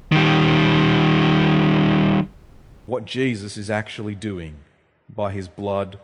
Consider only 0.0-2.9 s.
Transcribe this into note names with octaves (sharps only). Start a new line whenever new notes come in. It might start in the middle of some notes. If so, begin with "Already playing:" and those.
D#3 G3